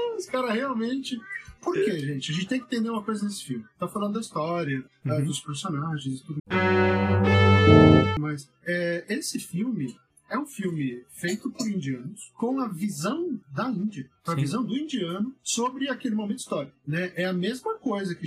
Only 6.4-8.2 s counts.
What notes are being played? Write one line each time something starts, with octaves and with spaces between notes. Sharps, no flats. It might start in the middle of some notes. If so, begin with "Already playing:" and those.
G2 F#3
A4
D#2 G#2 C3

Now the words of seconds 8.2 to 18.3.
mais. É, esse filme, é um filme feito por indianos com a visão da Índia, a Sim. visão do indiano sobre aquele momento histórico. Né? É a mesma coisa que a